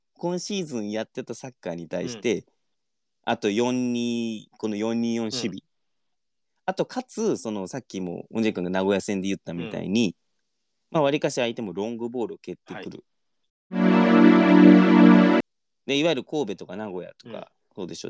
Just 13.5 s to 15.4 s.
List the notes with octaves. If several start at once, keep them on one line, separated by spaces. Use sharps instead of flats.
F#3 A#3 D4 E4